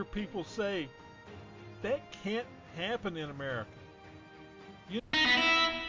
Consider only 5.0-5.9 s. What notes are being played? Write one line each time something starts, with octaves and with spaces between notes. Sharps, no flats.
D#4
B3
E4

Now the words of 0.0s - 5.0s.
people say, that can't happen in America. You